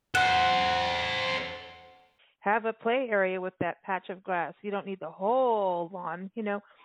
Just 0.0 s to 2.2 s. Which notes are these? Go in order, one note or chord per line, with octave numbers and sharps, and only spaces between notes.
A4 C5 F#5